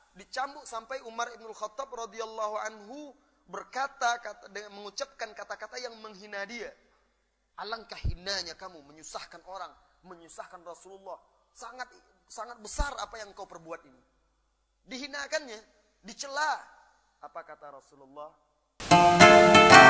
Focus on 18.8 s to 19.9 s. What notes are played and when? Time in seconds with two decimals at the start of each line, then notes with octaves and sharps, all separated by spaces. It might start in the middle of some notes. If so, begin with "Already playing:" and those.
18.91 F3
19.20 G#3 F4 A4
19.54 A4
19.70 C3 F#4 G4